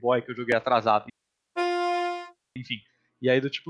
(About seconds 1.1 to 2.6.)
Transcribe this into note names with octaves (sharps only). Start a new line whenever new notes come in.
F4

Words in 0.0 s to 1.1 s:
Boy que eu joguei atrasado,